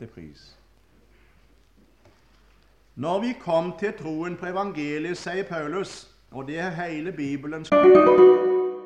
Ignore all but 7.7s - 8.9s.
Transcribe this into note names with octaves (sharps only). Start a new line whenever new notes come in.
D4
F#4
D#4
B4
F#4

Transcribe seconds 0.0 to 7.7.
til pris. Når vi kom til troen på evangeliet, sier Paulus, og det er hele Bibelens